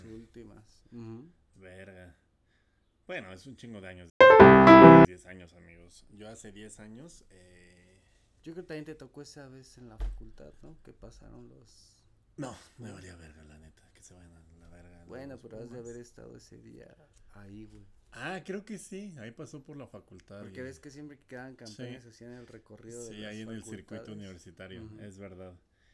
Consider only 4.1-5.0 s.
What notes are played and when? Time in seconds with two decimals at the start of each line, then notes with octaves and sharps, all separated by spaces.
4.20 C5
4.30 A4
4.39 C2 G4
4.67 E4
4.81 C3 E3